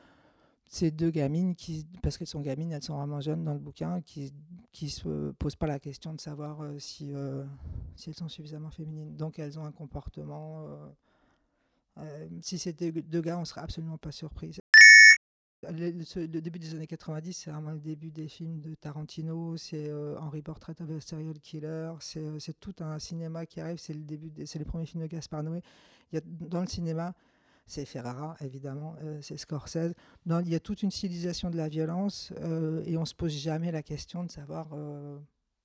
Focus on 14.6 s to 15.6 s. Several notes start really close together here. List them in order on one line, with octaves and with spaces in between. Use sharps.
A6 A#6 C#7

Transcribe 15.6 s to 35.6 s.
Le, début des années 90, c'est vraiment le début des films de Tarantino, c'est euh, Henry Portrait of a Serial Killer, c'est euh, tout un cinéma qui arrive, c'est le début, c'est les premiers films de Gaspar Noé. Il y a, dans le cinéma, c'est Ferrara, évidemment, euh, c'est Scorsese. Il y a toute une stylisation de la violence et on se pose jamais la question de savoir,